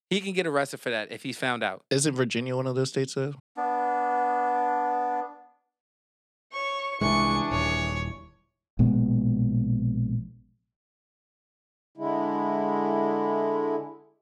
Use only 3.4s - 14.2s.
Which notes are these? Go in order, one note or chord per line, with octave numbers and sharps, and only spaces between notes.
B3 D4
C#5 C#6
C2 E3 G#3 D4 G#4 C#6
D#1 C#5
A#1 B2 G#3 B3
D3 G#3 E4